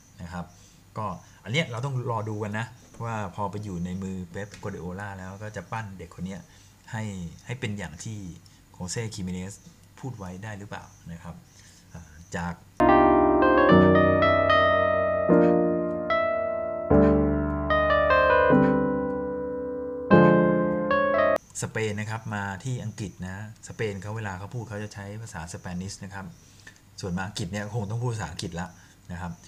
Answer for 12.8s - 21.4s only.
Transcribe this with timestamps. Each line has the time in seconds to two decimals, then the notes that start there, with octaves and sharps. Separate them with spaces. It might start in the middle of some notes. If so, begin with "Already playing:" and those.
Already playing: C2 B3 D4 D#4 F4
12.89 G4
13.42 C5
13.58 C#5
13.69 F#2 D#3 F#3 D5
13.95 D#5
14.22 E5
14.50 D#5
15.29 F3 A#3 D4 F4
16.10 E5
16.90 D2 D3 G3
17.70 D#5
17.90 D5
18.10 C5
18.30 B4
18.50 D3 G3 C4
20.10 D3 F3 G#3 C5
20.91 C#5
21.14 E5
21.18 D#5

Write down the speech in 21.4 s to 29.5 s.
สเปนนะครับมาที่อังกฤษนะ สเปนเขาเวลาเขาพูดเขาจะใช้ภาษา Spanish นะครับ ส่วนมาอังกฤษเนี่ยคงต้องพูดภาษาอังกฤษละนะครับ